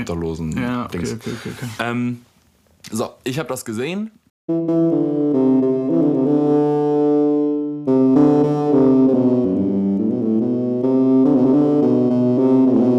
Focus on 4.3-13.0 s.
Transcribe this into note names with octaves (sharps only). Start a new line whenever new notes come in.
E3
E3
D3
C3
C3
E3
D3
C3
D3
C3
D3
D3
C3
C3
B2
F#2
G2
A2
B2
A2
B2
C3
D3
B2
C3
D3
B2
B2
C3
B2
A2
B2